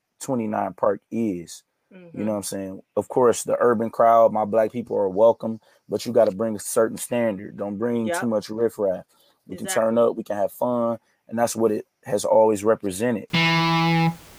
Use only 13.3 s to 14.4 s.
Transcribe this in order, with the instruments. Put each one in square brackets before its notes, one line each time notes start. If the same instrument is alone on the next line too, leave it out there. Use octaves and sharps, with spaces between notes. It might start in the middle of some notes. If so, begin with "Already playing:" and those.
[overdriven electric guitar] E3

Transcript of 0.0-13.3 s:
29 Park is. Mm-hmm. You know what I'm saying? Of course, the urban crowd, my black people are welcome, but you got to bring a certain standard. Don't bring yep. too much riffraff. We exactly. can turn up, we can have fun, and that's what it has always represented.